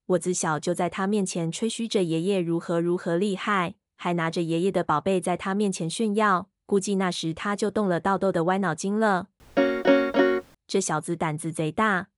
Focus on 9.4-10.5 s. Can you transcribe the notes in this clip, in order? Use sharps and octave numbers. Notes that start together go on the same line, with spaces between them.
A#3 C#4 F#4
A#3 C#4 F#4
A#3 C#4 F#4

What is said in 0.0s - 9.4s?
我自小就在他面前吹嘘着爷爷如何如何厉害，还拿着爷爷的宝贝在他面前炫耀。估计那时他就动了盗豆的歪脑筋了。